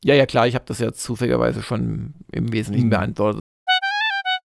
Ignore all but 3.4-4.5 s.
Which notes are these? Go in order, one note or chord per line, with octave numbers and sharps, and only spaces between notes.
F#5
G5
G#5
A5
G5
F#5